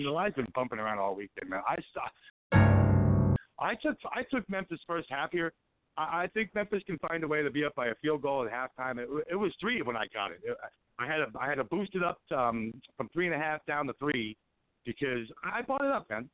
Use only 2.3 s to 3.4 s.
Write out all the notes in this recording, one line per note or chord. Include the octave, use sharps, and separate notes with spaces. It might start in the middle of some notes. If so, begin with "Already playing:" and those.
F#1 C2 G2 A3 A#4 C#5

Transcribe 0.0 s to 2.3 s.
The line's been bumping around all weekend, man. I saw,